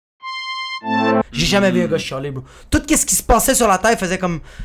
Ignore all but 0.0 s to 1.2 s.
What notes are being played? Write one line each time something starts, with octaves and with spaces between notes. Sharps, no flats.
C6
A2 A3 C4 A5